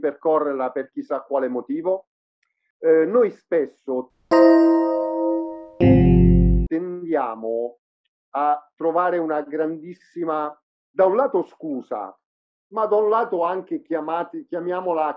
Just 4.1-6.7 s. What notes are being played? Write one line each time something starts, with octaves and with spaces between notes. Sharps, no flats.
E4 C5 D#5 A#5
G#1 C3 F3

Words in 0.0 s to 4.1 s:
percorrerla per chissà quale motivo? Eh, noi spesso